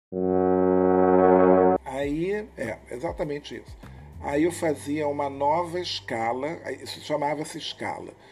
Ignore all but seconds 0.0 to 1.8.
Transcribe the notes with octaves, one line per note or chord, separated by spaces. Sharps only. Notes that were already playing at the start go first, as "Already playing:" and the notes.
F#2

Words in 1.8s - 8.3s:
Aí, é, exatamente isso. Aí eu fazia uma nova escala, isso chamava-se escala.